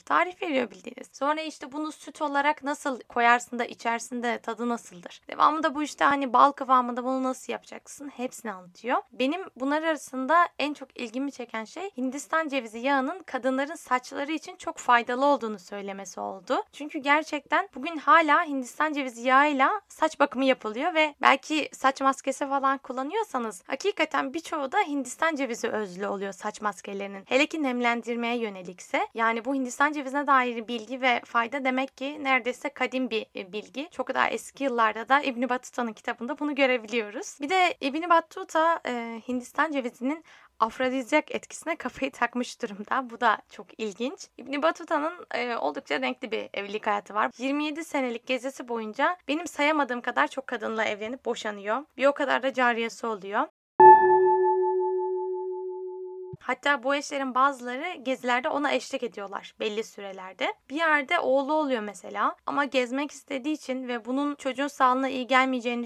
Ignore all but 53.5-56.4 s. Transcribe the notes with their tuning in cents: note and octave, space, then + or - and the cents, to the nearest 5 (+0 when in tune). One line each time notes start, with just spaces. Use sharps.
F#4 +0 A5 -15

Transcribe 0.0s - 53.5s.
Tarif veriyor bildiğiniz. Sonra işte bunu süt olarak nasıl koyarsın da içerisinde tadı nasıldır? Devamında bu işte hani bal kıvamında bunu nasıl yapacaksın? Hepsini anlatıyor. Benim bunlar arasında en çok ilgimi çeken şey Hindistan cevizi yağının kadınların saçları için çok faydalı olduğunu söylemesi oldu. Çünkü gerçekten bugün hala Hindistan cevizi yağıyla saç bakımı yapılıyor ve belki saç maskesi falan kullanıyorsanız hakikaten birçoğu da Hindistan cevizi özlü oluyor saç maskelerinin. Hele ki nemlendirmeye yönelikse. Yani bu Hindistan cevizine dair bilgi ve fayda demek ki neredeyse kadim bir e, bilgi. Çok daha eski yıllarda da İbn Battuta'nın kitabında bunu görebiliyoruz. Bir de İbn Battuta e, Hindistan cevizinin afrodizyak etkisine kafayı takmış durumda. Bu da çok ilginç. İbn Battuta'nın e, oldukça renkli bir evlilik hayatı var. 27 senelik gezisi boyunca benim sayamadığım kadar çok kadınla evlenip boşanıyor. Bir o kadar da cariyesi oluyor.